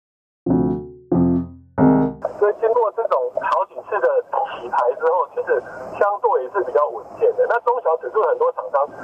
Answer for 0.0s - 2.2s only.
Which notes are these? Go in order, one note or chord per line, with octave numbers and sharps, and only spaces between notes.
D2 C3 F3
F2 C3 F3
C2 C3 D#3 G#3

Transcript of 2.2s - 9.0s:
所以经过这种好几次的洗牌之后，其实相对也是比较稳健的。那中小尺寸很多厂商